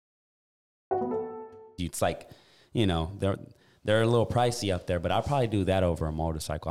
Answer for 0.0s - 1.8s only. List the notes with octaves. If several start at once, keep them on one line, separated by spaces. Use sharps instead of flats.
F#4
B3
A4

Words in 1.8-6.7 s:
you- It's like, you know, they're they're a little pricey up there, but I'd probably do that over a motorcycle.